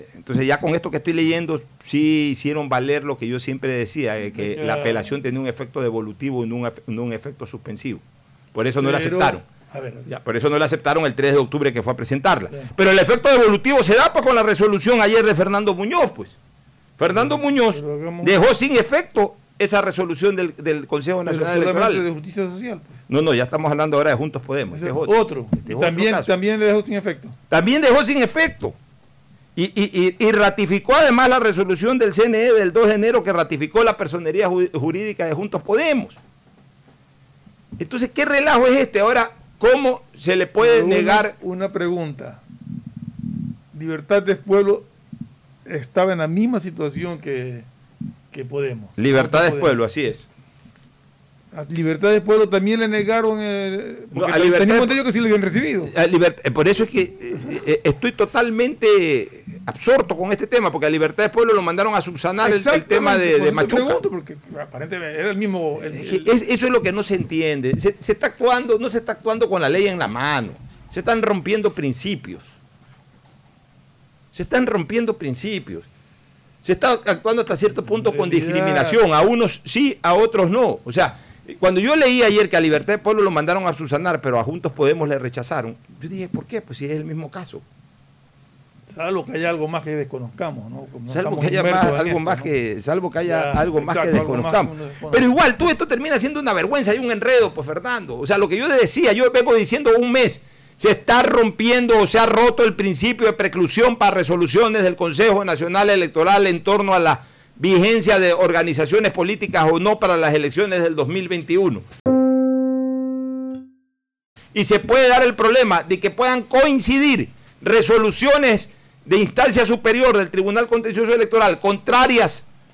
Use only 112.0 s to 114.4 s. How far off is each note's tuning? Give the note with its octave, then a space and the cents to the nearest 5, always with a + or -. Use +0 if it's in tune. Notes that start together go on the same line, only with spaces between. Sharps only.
C4 -5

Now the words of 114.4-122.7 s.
Y se puede dar el problema de que puedan coincidir resoluciones de instancia superior del Tribunal Contencioso Electoral contrarias